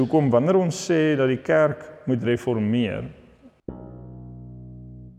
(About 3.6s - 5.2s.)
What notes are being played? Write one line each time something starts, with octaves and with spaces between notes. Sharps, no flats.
B1